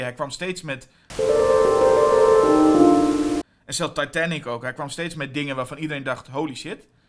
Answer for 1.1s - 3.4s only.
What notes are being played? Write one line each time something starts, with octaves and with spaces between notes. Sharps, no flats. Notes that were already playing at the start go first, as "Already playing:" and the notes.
A4 C5
A#4 D5
A4 C5
A4 C5
G4 A#4
A4 C5
A#4 D5
A4 C5
A4 C5
D#4 G4
D4 F4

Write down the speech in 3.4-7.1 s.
en zelfs Titanic ook, hij kwam steeds met dingen waarvan iedereen dacht, holy shit.